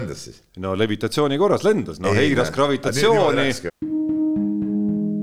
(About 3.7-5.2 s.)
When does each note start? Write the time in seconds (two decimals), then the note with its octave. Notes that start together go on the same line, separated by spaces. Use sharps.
3.82 D#4
4.09 D#4
4.36 G#3
4.62 G#3
4.89 E3